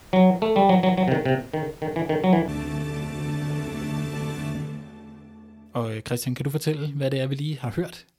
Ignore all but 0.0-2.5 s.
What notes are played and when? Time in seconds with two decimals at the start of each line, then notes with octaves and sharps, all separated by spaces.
0.13 F#3
0.42 A3
0.56 G3
0.69 F#3
0.83 F#3
0.97 F#3
1.08 C3
1.12 D#3
1.25 C3
1.54 D#3
1.82 D#3
1.96 E3
2.09 D#3
2.24 F#3
2.33 E3